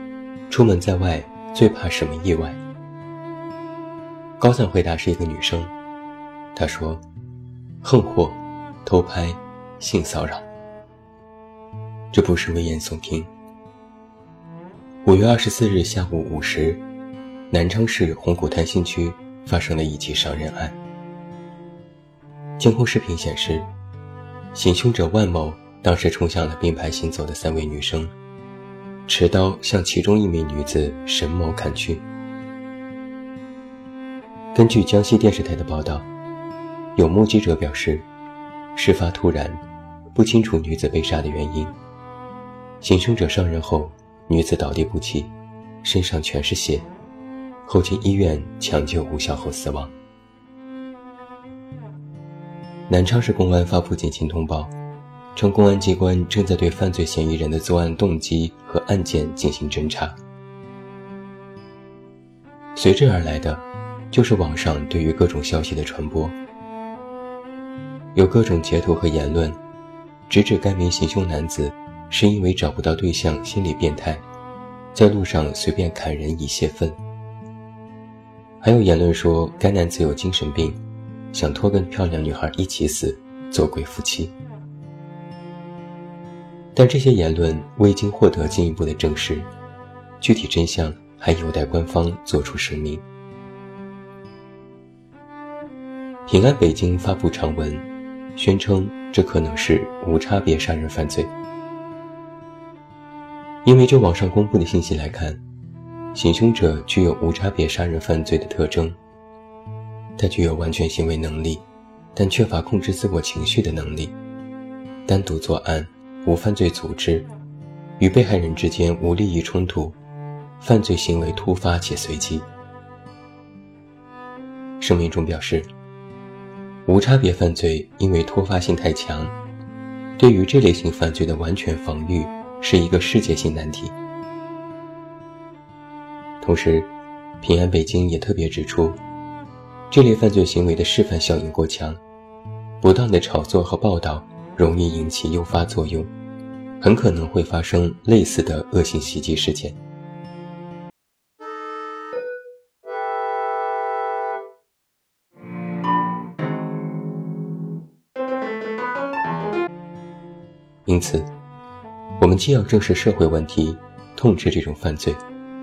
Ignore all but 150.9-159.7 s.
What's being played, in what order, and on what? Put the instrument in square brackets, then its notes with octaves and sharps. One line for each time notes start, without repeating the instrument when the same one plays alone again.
[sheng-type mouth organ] D#4 A4
[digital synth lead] B4
[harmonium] G4 A4 B4 E5
[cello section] A#2 D3 F3
[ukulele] D4 G4 B5
[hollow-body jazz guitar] E2 D#3 F#3 G#3 C4 D#4
[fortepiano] C4
C4
A3
A3
B3
C#4
A5
E2
G#3
F4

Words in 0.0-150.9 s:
出门在外最怕什么意外？高赞回答是一个女生，她说：横祸、偷拍、性骚扰。这不是危言耸听。五月二十四日下午五时，南昌市红谷滩新区发生了一起伤人案。监控视频显示，行凶者万某当时冲向了并排行走的三位女生，持刀向其中一名女子沈某砍去。根据江西电视台的报道，有目击者表示，事发突然，不清楚女子被杀的原因。行凶者伤人后，女子倒地不起，身上全是血，后经医院抢救无效后死亡。南昌市公安发布警情通报，称公安机关正在对犯罪嫌疑人的作案动机和案件进行侦查。随之而来的，就是网上对于各种消息的传播，有各种截图和言论，直指该名行凶男子。是因为找不到对象，心理变态，在路上随便砍人以泄愤。还有言论说该男子有精神病，想拖跟漂亮女孩一起死，做鬼夫妻。但这些言论未经获得进一步的证实，具体真相还有待官方做出声明。平安北京发布长文，宣称这可能是无差别杀人犯罪。因为就网上公布的信息来看，行凶者具有无差别杀人犯罪的特征。他具有完全行为能力，但缺乏控制自我情绪的能力，单独作案，无犯罪组织，与被害人之间无利益冲突，犯罪行为突发且随机。声明中表示，无差别犯罪因为突发性太强，对于这类型犯罪的完全防御。是一个世界性难题。同时，平安北京也特别指出，这类犯罪行为的示范效应过强，不断的炒作和报道容易引起诱发作用，很可能会发生类似的恶性袭击事件。